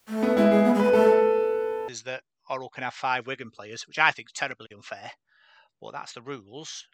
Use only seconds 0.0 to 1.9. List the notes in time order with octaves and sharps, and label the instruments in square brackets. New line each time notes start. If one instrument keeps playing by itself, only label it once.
[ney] A3
[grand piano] B3
[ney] G#3 [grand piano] E4
[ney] G#3 [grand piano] G#4
[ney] B3
G#3
[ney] A3 [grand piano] B4
[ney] A3 [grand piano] A4